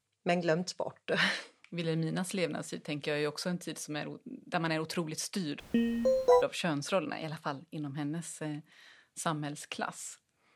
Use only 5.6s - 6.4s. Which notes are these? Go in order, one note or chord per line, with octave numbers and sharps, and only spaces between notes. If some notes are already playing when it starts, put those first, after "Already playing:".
A#3
C5
B4 F5 G5 B5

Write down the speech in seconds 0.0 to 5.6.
Men glömts bort. Wilhelminas levnadstid tänker jag är också en tid som är, där man är otroligt styrd